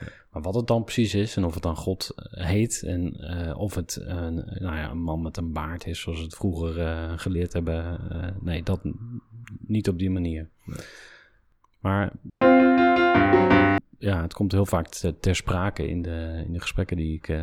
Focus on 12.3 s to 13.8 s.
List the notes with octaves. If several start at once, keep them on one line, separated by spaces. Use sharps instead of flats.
C4 F4
F4
F4
F4
G2
F#3
G2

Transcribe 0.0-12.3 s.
Maar wat het dan precies is en of het dan God eh, heet en eh, of het een, nou ja, een man met een baard is zoals we het vroeger eh, geleerd hebben, nee, dat niet op die manier. Maar